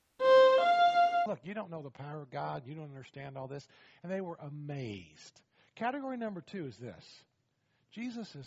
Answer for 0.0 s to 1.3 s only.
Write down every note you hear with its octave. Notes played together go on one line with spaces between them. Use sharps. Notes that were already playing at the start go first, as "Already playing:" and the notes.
C5
F5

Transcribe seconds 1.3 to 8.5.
look, you don't know the power of God, you don't understand all this. And they were amazed. Category number two is this Jesus is